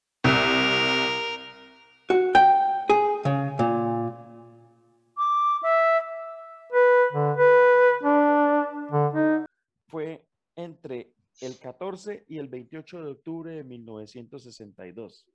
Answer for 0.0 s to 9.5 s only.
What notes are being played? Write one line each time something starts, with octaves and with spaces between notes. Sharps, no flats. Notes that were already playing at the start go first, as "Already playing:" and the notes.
C2 A#4
F#4
G5
G#4
C#3
A#2
D6
E5
B4
D3
B4
D4
D3
D#4